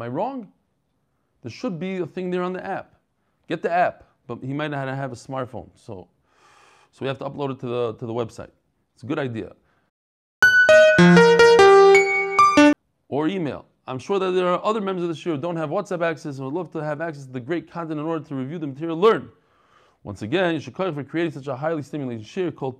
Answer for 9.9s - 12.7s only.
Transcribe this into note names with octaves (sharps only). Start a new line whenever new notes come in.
F#6
D#5
F3
A#4
A#4
G4
C#7
D6
D4